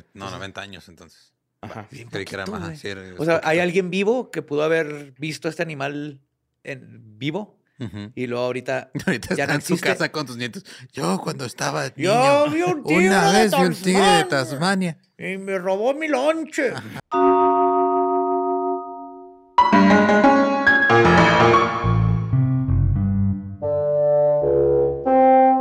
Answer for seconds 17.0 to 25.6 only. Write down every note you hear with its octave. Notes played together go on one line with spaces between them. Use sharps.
C#4 F#4 F5 A#5 D#6
B5
G2
G#3
G#3
C#4
G#6
A#2
F1
A1
A#2
C#6
A1
C3
F#1
G2
D3
C#2
C4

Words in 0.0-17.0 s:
No, 90 años entonces. Ajá. Bien Creí que era poquito, más. güey. sí, era- O sea, ¿hay alguien vivo que pudo haber visto este animal en vivo? Y luego ahorita Ahorita ya está no en su casa con tus nietos. Yo cuando estaba Yo vi un tigre una de vez vi un tigre de Tasmania. Y me robó mi lonche.